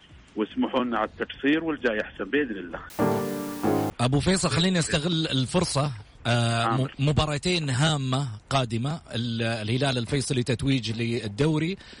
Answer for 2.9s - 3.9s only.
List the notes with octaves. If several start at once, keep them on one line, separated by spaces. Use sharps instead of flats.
A2 D3 G3 A#3 D4
G#2 D#3 G#3 C#4 F4 G#4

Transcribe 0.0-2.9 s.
واسمحوا لنا على التقصير والجاي أحسن بإذن الله.